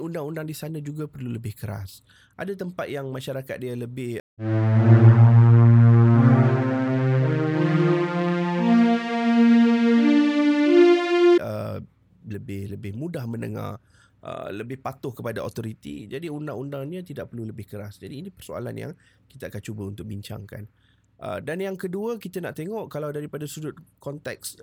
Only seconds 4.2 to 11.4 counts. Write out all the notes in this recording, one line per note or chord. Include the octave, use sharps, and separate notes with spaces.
A2
A#2
A#2
A#2
A#2
C3
D#3
F3
A#3
D4
F4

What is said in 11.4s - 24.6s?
uh, lebih lebih mudah mendengar uh, lebih patuh kepada autoriti jadi undang-undangnya tidak perlu lebih keras. Jadi ini persoalan yang kita akan cuba untuk bincangkan. Uh, dan yang kedua kita nak tengok kalau daripada sudut konteks